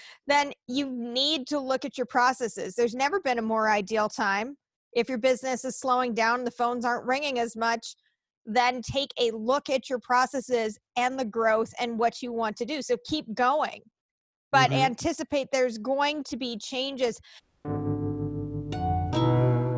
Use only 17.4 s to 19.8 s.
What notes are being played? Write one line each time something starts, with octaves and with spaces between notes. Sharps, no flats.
G#1 D3
F2 F#5
B2 D#4 E4 C#6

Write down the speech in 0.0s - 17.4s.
then you need to look at your processes. There's never been a more ideal time. If your business is slowing down, the phones aren't ringing as much, then take a look at your processes and the growth and what you want to do. So keep going. But mm-hmm. anticipate there's going to be changes.